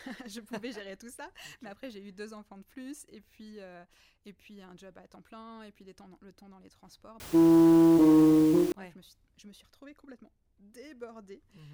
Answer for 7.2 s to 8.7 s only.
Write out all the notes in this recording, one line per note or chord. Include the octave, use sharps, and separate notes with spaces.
E3
D#3
F3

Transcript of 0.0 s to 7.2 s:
je pouvais gérer tout ça. Mais après, j'ai eu deux enfants de plus, et puis, euh, et puis un job à temps plein, et puis temps le temps dans les transports.